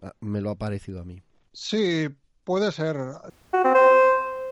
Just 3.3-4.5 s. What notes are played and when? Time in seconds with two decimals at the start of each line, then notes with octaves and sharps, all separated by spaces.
3.54 F#4
3.64 C4
3.75 C5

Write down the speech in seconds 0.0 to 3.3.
me lo ha parecido a mí. Sí, puede ser.